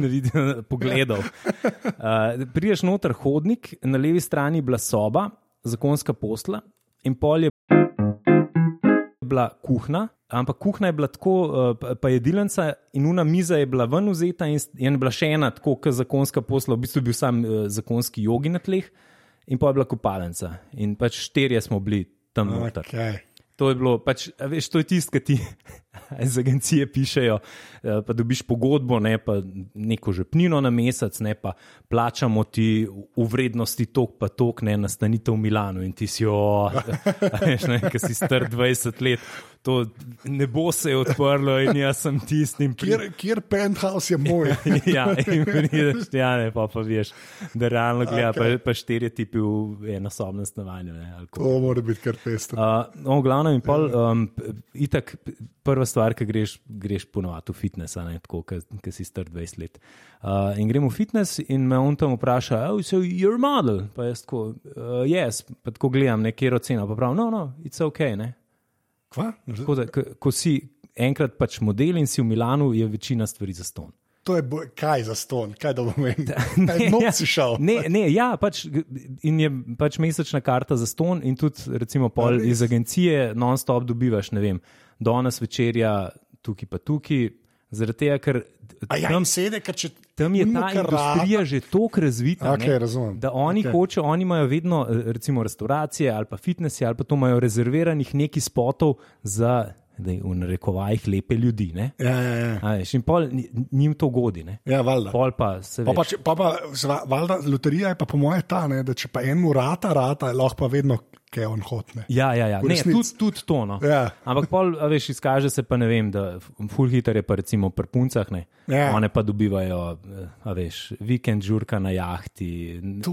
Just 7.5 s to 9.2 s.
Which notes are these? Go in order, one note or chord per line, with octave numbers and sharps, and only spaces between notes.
D#3 G#3 C4 F4
G#2
D#3 G#3 C4 F4
E3
G#3 C4 D#4 G#4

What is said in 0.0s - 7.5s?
ne vidijo pogledov. Uh, priješ noter hodnik, na levi strani je bila soba, zakonska posla, in pol je